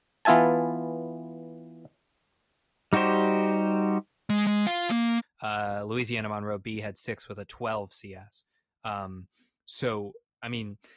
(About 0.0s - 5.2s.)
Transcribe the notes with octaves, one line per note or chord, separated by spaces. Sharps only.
E3 B3 F4 E5 G#5 A5
G3 D#4 F#4 G4 C5
G#3
G#3
F4 F5
A#3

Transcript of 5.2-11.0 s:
Uh, Louisiana Monroe B had six with a twelve CS. Um, so, I mean,